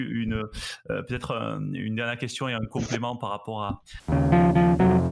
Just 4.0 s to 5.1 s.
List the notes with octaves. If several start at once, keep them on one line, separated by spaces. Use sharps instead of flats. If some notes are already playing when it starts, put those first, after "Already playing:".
D#2 C#3
F3
F3
F2 C3 F#3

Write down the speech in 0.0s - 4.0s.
Une peut-être une dernière question et un complément par rapport à